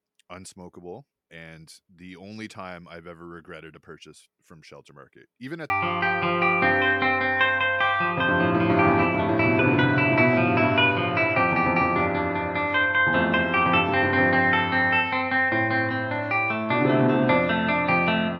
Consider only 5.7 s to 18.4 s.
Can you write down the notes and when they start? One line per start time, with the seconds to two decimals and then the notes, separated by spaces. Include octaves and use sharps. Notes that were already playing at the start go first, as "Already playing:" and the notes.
Already playing: G2 G4
5.82 F3
6.02 G4
6.23 F3
6.42 G4
6.62 G2 C4
6.82 C5
7.02 C4
7.21 C4
7.41 C5
7.61 C5
7.81 G4
8.00 F3
8.17 F2 C5
8.28 G2
8.40 A2 F3
8.55 A2
8.60 F3
8.70 G2
8.79 G4
8.85 E2
8.99 F2 E4
9.14 G2
9.19 A3
9.29 A2
9.39 B2 E4
9.59 C3 B4
9.66 D3
9.73 C3
9.79 B4
9.98 E4
10.10 A2
10.18 B2 E4
10.33 A2 F3
10.47 G2
10.57 E4
10.62 G2
10.78 B4
10.97 F3
11.17 E4
11.36 F2 G4
11.51 E2 G4
11.66 F2
11.76 F2 G4
11.96 G2 D4
12.15 D4
12.35 D4
12.55 D4
12.74 C5
12.95 C5
13.06 E2
13.14 F2 A3
13.34 C5
13.54 G4
13.66 F2
13.73 G2 A4
13.88 G2
13.94 C4
14.03 G2
14.13 F2 C4
14.33 C4
14.53 A4
14.72 C4
14.92 A4
15.12 C4
15.31 C4
15.52 A2 C4
15.71 C4
15.91 C4
16.11 D4
16.31 G4
16.50 A3
16.70 B2 D4
16.80 D3
16.85 C3 A3
17.00 B2
17.09 C3 A3
17.29 F2 D4
17.49 A3
17.69 D4
17.88 F2 G4
18.08 A3